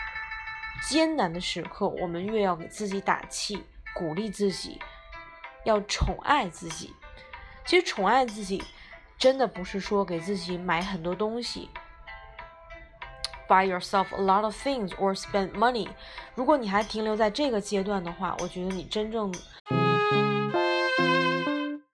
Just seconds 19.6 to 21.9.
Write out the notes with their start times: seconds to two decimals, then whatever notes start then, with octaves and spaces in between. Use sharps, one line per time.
19.71 C3 E3 F#3 G#4
20.11 C#3 G#3
20.54 F4 C5 D#5 A5
20.98 E3 C4 F4
21.47 D4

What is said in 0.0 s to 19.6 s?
艰难的时刻，我们越要给自己打气，鼓励自己，要宠爱自己。其实宠爱自己，真的不是说给自己买很多东西，buy yourself a lot of things or spend money。如果你还停留在这个阶段的话，我觉得你真正